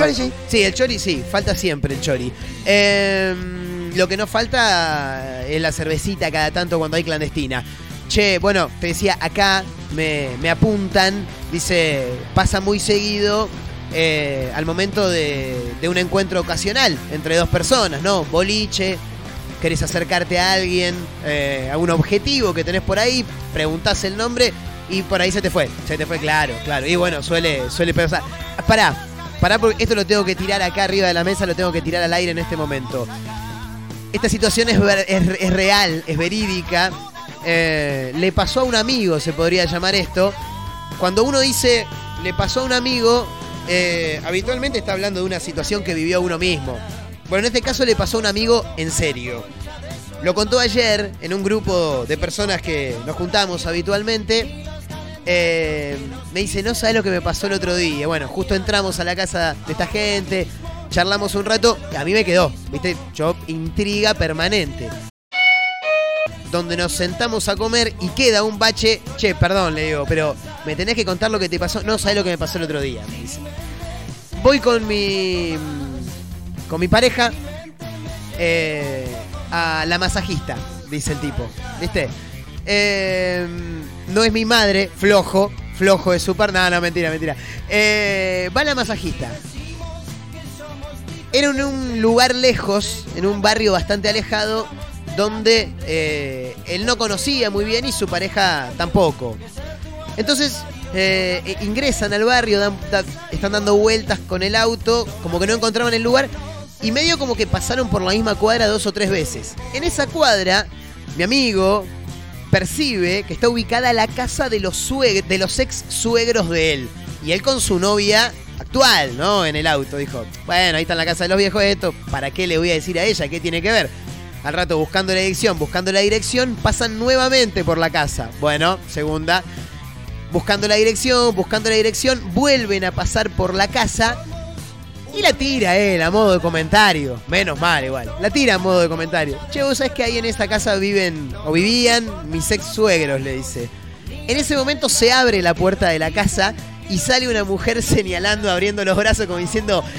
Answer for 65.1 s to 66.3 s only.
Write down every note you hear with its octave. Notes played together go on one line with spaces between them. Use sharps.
F#5
D#5